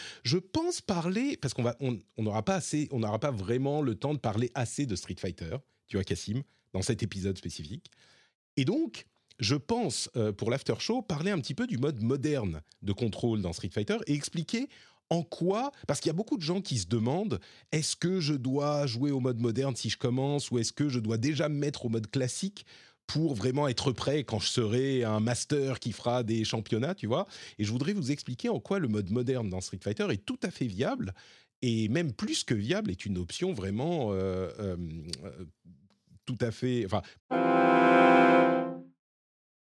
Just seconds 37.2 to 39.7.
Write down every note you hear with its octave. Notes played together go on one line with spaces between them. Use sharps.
E3 F3 G3 C4